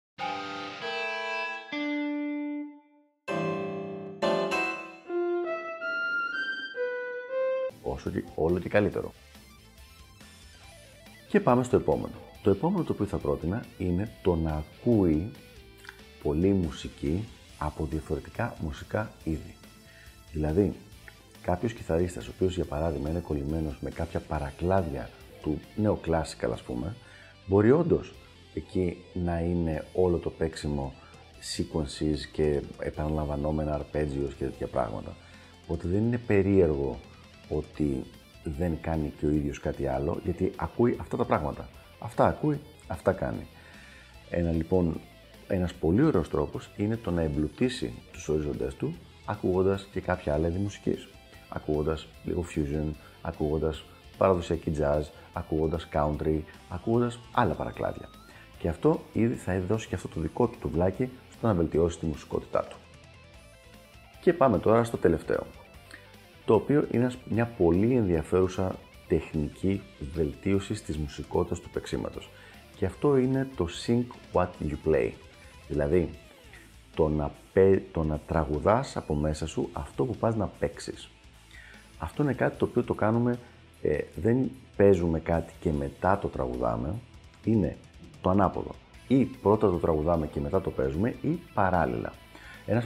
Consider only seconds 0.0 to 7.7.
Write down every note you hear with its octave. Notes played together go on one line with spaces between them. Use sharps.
G2 F3 G3 C5 G5 G#5 D#6 F6
A3 E4 A#4 G5 B5 G#6
D4
A1 G2 C5
F3 G3 A3 C#4 D4
E4 F#4 B4 C5 D#5 E5
F4
E5
F6
G6
B4
C5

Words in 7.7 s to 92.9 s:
όσο και, όλο και καλύτερο. Και πάμε στο επόμενο. Το επόμενο το οποίο θα πρότεινα είναι το να ακούει πολύ μουσική από διαφορετικά μουσικά είδη. Δηλαδή, κάποιος κιθαρίστας, ο οποίος για παράδειγμα είναι κολλημένος με κάποια παρακλάδια του νεοκλάσικα, ας πούμε, μπορεί όντως εκεί να είναι όλο το παίξιμο sequences και επαναλαμβανόμενα arpeggios και τέτοια πράγματα. Οπότε δεν είναι περίεργο ότι δεν κάνει και ο ίδιος κάτι άλλο, γιατί ακούει αυτά τα πράγματα. Αυτά ακούει, αυτά κάνει. Ένα λοιπόν, ένας πολύ ωραίος τρόπος είναι το να εμπλουτίσει τους οριζοντές του, ακούγοντας και κάποια άλλα είδη μουσικής. Ακούγοντας λίγο fusion, ακούγοντας παραδοσιακή jazz, ακούγοντας country, ακούγοντας άλλα παρακλάδια. Και αυτό ήδη θα δώσει και αυτό το δικό του τουβλάκι στο να βελτιώσει τη μουσικότητά του. Και πάμε τώρα στο τελευταίο, το οποίο είναι μια πολύ ενδιαφέρουσα τεχνική βελτίωση της μουσικότητας του παίξήματος. Και αυτό είναι το Sing What You Play. Δηλαδή, το να, το να τραγουδάς από μέσα σου αυτό που πας να παίξεις. Αυτό είναι κάτι το οποίο το κάνουμε, ε, δεν παίζουμε κάτι και μετά το τραγουδάμε, είναι το ανάποδο. Ή πρώτα το τραγουδάμε και μετά το παίζουμε ή παράλληλα. Ένας